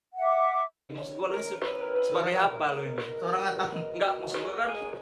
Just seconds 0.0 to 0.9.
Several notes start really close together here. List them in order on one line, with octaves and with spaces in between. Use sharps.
F#5 E5 D6